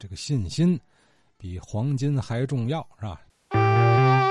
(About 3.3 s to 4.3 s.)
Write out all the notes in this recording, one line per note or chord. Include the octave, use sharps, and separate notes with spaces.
A2 G4
A#2
C3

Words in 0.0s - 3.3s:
这个信心比黄金还重要，是吧？